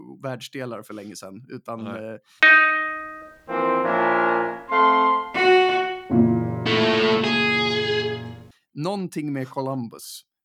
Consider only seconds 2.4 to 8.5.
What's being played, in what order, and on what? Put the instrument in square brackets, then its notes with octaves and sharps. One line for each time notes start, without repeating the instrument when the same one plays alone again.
[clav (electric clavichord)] D#4
[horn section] E3 F3 A#3 C4
A#2 F3 C#4 D4 E4 A#4
A3 C4 F5 C6
[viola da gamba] F#4
[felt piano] F#1 A#2 E3
[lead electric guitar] A3 E4
G#4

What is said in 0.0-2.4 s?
världsdelar för länge sedan, utan Nej. eh,